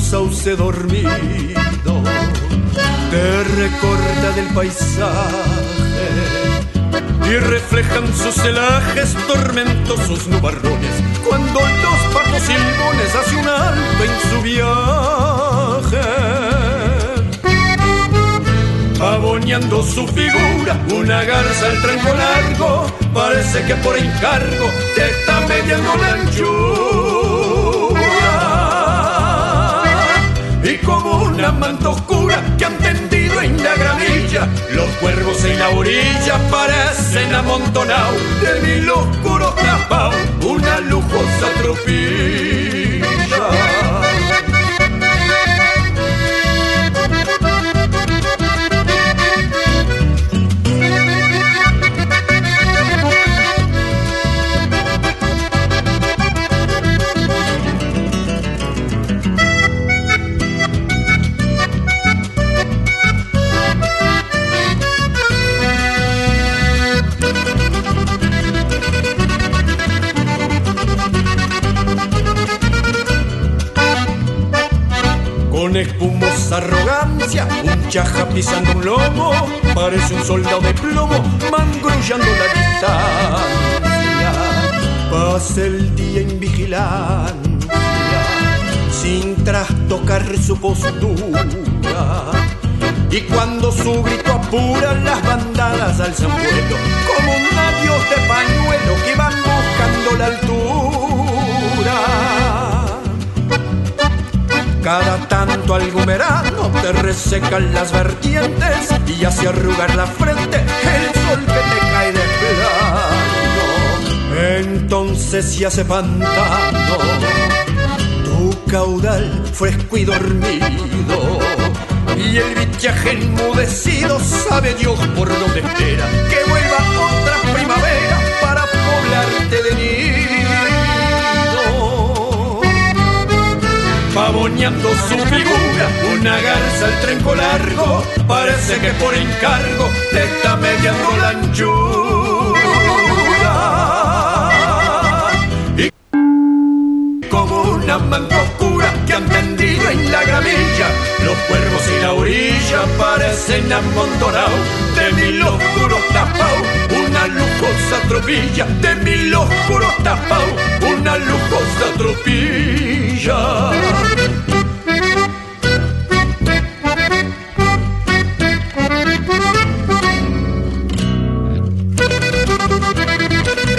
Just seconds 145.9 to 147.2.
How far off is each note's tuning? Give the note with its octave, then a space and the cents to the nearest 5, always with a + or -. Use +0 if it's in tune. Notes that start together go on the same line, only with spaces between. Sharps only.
D4 -30